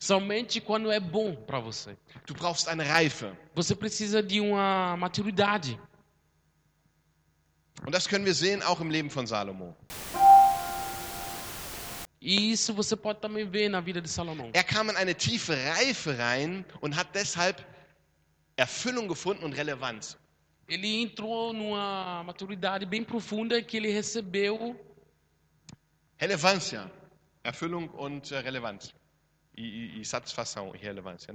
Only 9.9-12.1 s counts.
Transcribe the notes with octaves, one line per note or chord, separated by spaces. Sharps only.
F4 F5 G5